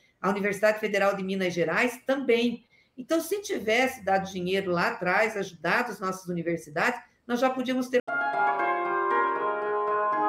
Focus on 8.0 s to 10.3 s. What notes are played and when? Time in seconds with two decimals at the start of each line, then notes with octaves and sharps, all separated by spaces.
8.07 C#4 F5
8.21 G#5
8.33 G3 F5
8.47 C#5
8.59 F4 C5
8.85 G3
9.10 C#4 A#4
9.35 G#3
9.62 G#3
9.87 G#3
10.12 D#4 G#4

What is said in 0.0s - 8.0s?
A Universidade Federal de Minas Gerais também. Então, se tivesse dado dinheiro lá atrás, ajudado as nossas universidades, nós já podíamos ter